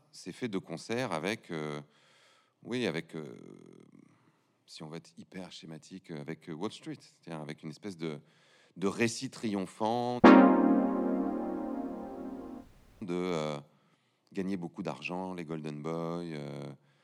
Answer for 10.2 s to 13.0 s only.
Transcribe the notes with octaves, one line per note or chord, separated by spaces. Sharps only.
G3 A#3 C4 C#4 D#4 F4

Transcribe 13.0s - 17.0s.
de gagner beaucoup d'argent, les Golden Boys,